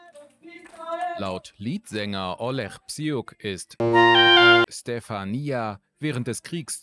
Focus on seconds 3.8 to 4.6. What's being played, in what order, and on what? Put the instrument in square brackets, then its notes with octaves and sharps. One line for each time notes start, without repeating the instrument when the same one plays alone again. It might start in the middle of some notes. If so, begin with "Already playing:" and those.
Already playing: [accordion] A#2
[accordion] F4 [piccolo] A#5
[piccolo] G5
[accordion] A#2 [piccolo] F5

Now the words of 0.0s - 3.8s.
Laut Leadsänger Oleg Psyuk ist